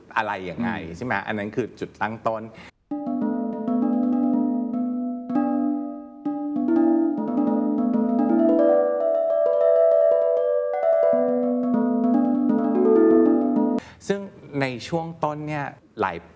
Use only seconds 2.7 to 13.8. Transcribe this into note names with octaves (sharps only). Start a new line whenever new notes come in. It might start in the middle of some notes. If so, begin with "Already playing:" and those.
D4
B3
A3
A3
B3
D4
B3
B3
D4
B3
A3
B3
B3
D4
D4
B3
E4
D4
A3
B3
D4
A3
B3
A3
B3
D4
E4
E5
B4
D5
F#5
E5
E5
D5
B4
D5
E5
E5
D5
E5
B4
B4
D5
F#5
E5
D5
B4
B3
B3
B3
B3
A3
B3
D4
B3
B3
A3
B3
D4
F#4
A4
E4
B3
D4
B3
A3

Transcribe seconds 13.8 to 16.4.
ซึ่งในช่วงต้นเนี่ยหลาย